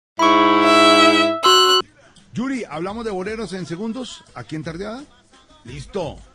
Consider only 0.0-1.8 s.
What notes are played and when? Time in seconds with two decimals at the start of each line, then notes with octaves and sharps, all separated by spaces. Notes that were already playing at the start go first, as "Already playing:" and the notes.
0.19 G#2 E4 B5 C#6
0.63 E5
1.44 F#4 C6 E6 F#6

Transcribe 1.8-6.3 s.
Yuri, ¿hablamos de boleros en segundos aquí en Tardeada? Listo.